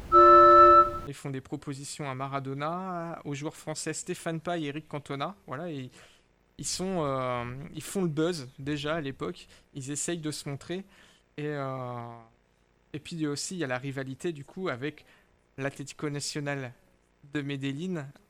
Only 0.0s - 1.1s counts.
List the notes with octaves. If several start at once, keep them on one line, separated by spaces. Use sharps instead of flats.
F4 D5 E6